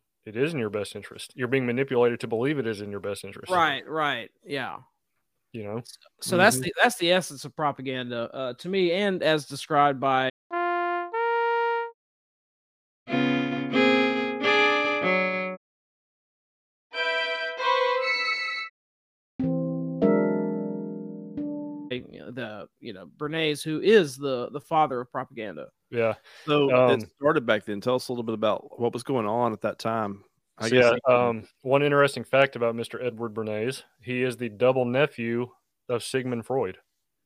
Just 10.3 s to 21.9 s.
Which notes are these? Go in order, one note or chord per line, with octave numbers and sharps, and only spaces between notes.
F4
A#4
C#3 B3 F4
A#3 C4 G#4
D4 G#4 D5
F#3
B4 E5 G6 D7
B4 C5 C#6
E6 B6 C#7
E3 C4
F#3 G#3 D4 A#4 E5
D4